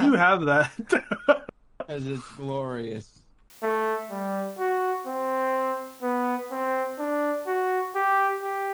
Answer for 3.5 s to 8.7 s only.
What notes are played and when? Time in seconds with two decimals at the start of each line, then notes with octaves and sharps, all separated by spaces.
3.63 A3
4.11 G3
4.59 F#4
5.07 C4
6.02 B3
6.51 C4
6.99 D4
7.47 F#4
7.95 G4
8.43 G4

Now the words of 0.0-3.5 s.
do you have that? Because it's glorious.